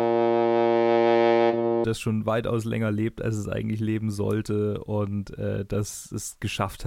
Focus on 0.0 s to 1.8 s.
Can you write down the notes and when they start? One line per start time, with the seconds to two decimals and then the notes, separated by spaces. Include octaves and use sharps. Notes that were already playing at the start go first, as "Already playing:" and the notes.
Already playing: A#2
1.53 A#2